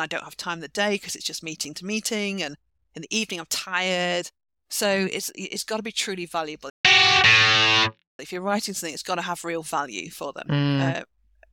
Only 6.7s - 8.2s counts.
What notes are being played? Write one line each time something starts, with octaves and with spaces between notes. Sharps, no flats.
F#4 G4
A2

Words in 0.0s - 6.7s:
I don't have time the day because it's just meeting to meeting. And in the evening, I'm tired. So it's it's got to be truly valuable.